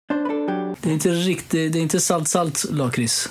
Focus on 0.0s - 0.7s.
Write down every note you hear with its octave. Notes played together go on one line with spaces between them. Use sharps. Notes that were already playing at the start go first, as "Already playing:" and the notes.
D4 C5
B4
D4 A4
F#3 G4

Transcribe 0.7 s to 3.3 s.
Det är inte riktigt, det är inte salt-salt lakrits.